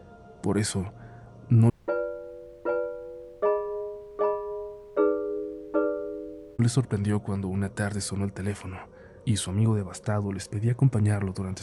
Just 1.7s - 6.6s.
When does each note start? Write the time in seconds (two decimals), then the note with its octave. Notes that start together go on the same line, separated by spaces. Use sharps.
1.88 F4 B4 D5 G#5
2.65 F4 B4 D5 G#5
3.42 G#4 D#5 G#5 B5
4.19 G#4 D#5 G#5 B5
4.97 D#4 G#4 B4 D5
5.74 D#4 G#4 B4 D5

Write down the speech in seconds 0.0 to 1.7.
Por eso, no